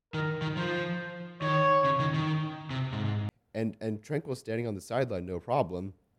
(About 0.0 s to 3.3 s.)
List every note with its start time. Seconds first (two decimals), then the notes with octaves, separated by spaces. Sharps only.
0.14 D#3 A#4
0.42 D#3
0.57 F3 C5
1.42 D#3 C#5
1.85 C#3
2.00 D#3
2.14 D#3
2.70 C3
2.93 G#2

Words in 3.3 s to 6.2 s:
and, and Tranquill standing on the sideline, no problem.